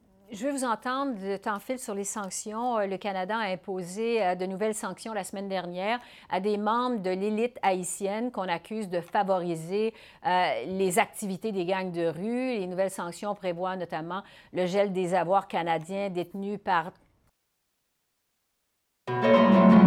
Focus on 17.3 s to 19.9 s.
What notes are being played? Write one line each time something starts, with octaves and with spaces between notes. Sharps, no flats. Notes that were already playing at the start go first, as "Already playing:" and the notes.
B2
A#3 A4 C5 C#5 D#5
A2 G3 E4 A#5 C6
F#3 A3 B3 C4 F4
F2 C#3 F3 F#3 G#3 B3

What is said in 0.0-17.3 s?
je veux vous entendre de temps fil sur les sanctions. Euh, le Canada a imposé euh, de nouvelles sanctions la semaine dernière à des membres de l'élite haïtienne qu'on accuse de favoriser euh, les activités des gangs de rue. Les nouvelles sanctions prévoient notamment le gel des avoirs canadiens détenus par